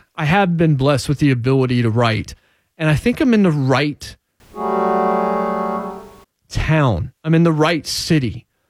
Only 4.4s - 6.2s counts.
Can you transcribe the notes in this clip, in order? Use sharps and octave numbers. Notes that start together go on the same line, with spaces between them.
F#3 G3 A3 F#4 G#4